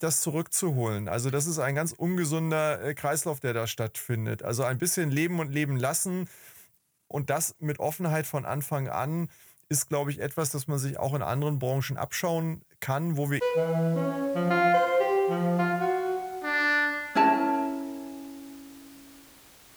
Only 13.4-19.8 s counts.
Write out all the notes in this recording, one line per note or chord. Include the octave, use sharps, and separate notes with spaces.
B4
E3
C#4
F3
F4
C5
G4
F3
F4
F#4
D4
C#4 E4 A#4 A5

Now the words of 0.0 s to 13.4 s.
das zurückzuholen. Also das ist ein ganz ungesunder äh, Kreislauf, der da stattfindet. Also ein bisschen leben und leben lassen und das mit Offenheit von Anfang an ist, glaube ich, etwas, das man sich auch in anderen Branchen abschauen kann, wo wir